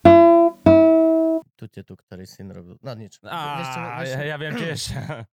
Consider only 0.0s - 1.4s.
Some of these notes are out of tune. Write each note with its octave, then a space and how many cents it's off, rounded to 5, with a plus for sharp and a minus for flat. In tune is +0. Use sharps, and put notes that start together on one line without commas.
E4 +40
E4 -30